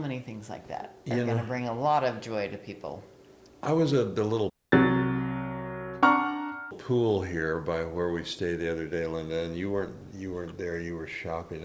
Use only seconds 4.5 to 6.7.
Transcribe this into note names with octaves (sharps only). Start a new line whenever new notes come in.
C2 F#3 F#6 A6
D4 F#5 A#5 C#6 F6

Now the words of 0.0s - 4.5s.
many things like that are going to bring a lot of joy to people. I was at the little